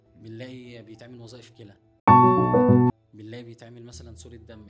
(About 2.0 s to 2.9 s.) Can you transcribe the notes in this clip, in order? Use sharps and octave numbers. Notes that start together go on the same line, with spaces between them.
B2 A5 C#6
F#3
B1
B3
B2